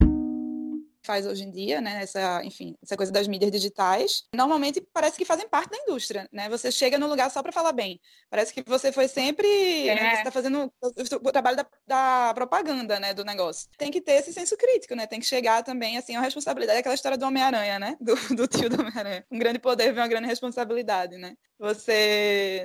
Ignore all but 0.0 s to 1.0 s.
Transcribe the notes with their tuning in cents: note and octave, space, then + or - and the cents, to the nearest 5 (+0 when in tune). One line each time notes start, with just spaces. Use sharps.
B3 +15 D#4 -20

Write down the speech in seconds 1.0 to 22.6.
faz hoje em dia, né? essa, enfim, essa coisa das mídias digitais, normalmente parece que fazem parte da indústria. Né? Você chega no lugar só para falar bem. Parece que você foi sempre. É. Né? Você está fazendo o, trabalho da, da, propaganda né? do negócio. Tem que ter esse senso crítico, né? Tem que chegar também, assim, a responsabilidade, aquela história do Homem-Aranha, né? Do, do tio do Homem-Aranha. Um grande poder vem uma grande responsabilidade, né? Você